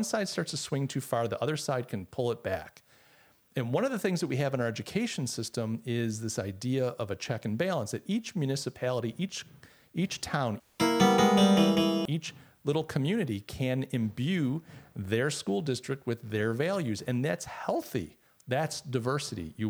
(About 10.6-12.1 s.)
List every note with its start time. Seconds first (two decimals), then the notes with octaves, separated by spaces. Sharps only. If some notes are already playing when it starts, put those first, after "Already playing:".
10.80 A#3 E4
11.00 G3 B3
11.18 G#3 B3
11.37 G3
11.57 E3
11.77 E3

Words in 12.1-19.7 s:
each little community can imbue their school district with their values. And that's healthy. That's diversity. You